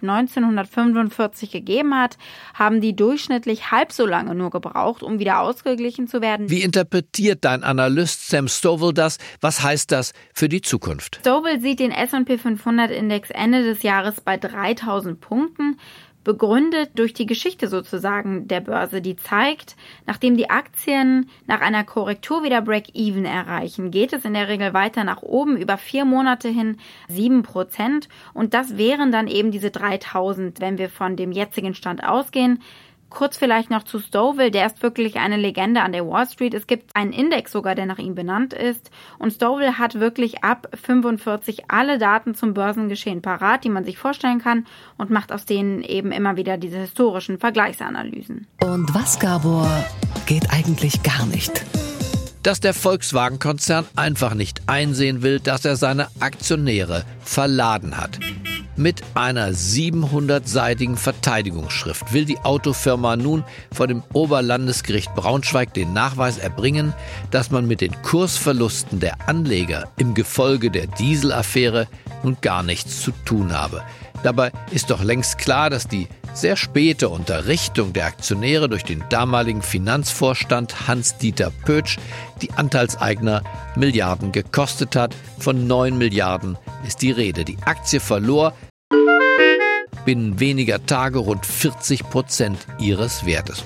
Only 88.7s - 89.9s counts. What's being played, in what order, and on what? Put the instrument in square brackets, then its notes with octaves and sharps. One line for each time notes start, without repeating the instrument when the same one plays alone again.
[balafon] D4 A4
[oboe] F5
C5
[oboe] D#4 [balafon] F#4 B4
[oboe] G#4